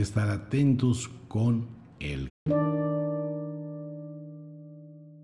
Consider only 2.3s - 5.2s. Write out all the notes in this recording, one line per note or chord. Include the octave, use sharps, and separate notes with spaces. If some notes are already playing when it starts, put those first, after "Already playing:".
D#3 D4 D5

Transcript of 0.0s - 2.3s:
estar atentos con el